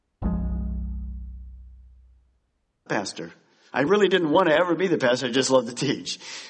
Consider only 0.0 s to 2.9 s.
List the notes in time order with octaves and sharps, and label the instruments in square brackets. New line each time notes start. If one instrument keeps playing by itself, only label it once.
[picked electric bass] F#1 B1 F3 G#3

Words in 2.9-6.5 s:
pastor. I really didn't want to ever be the pastor. I just love to teach.